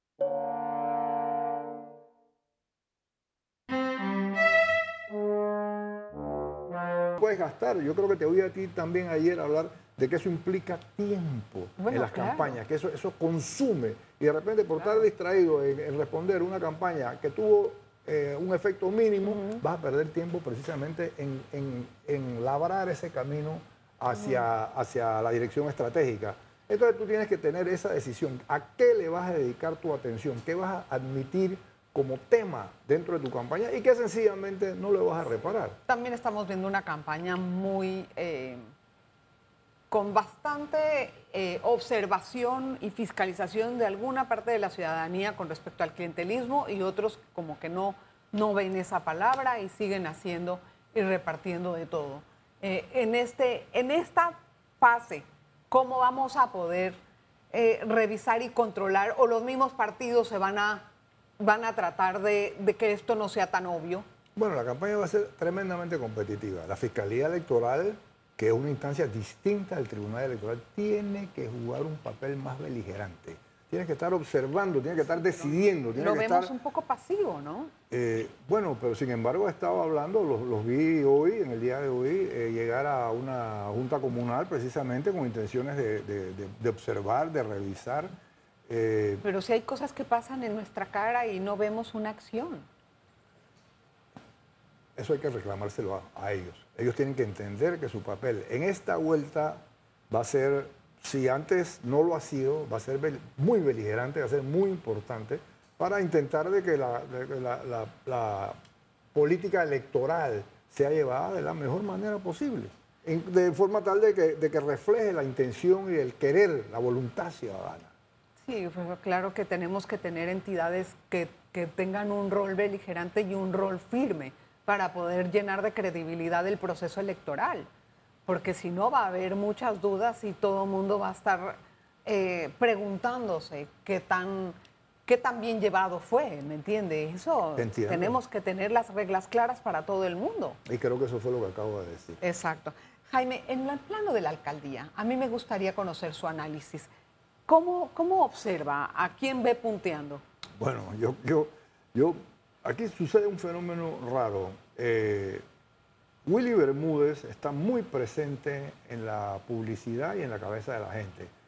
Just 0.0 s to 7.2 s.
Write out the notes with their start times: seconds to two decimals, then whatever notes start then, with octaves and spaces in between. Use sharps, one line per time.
0.21 D3 A#3 C#5
3.69 C4
4.00 G3
4.35 E5
5.11 G#3
6.12 D2
6.70 F3